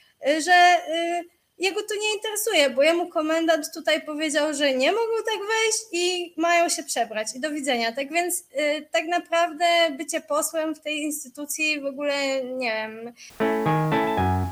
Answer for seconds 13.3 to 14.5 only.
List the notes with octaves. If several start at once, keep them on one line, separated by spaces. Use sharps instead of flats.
A3 C#4 E4
D#3 G#5
A3 C#4 E4 A5
A5
F#2 G#5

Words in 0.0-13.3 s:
że y, jego to nie interesuje, bo jemu komendant tutaj powiedział, że nie mogą tak wejść i mają się przebrać i do widzenia. Tak więc y, tak naprawdę bycie posłem w tej instytucji w ogóle nie wiem,